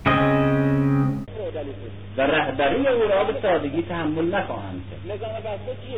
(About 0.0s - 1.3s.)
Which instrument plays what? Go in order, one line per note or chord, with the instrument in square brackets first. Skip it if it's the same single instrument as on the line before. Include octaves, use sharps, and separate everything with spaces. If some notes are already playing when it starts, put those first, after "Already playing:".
[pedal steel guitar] C#3 G#3 C4 C#4 D#5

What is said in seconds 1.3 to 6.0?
و رهبری او را به سادگی تحمل نخواهند کرد.